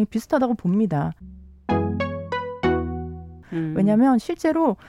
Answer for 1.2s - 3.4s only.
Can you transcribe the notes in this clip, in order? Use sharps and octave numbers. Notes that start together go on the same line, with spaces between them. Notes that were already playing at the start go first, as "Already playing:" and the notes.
Already playing: C#2 F#3
F#2 E3 G#3 B3 G#4 G#5
C#5 C#6
B4 B5
E2 E3 B3 F#4 F#5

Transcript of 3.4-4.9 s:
음. 왜냐하면 실제로